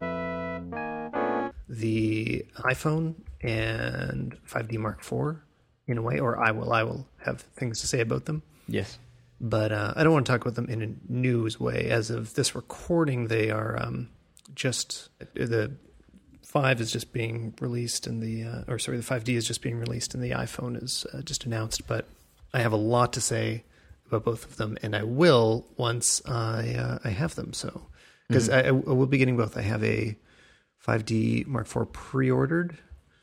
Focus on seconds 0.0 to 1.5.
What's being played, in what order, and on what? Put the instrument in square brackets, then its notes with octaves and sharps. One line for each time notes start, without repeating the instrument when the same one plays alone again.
[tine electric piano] F2 [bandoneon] B4 E5
[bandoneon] D#3 [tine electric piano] A#3 G#5
[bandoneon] A#2 C#4 [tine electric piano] A3 B3 D4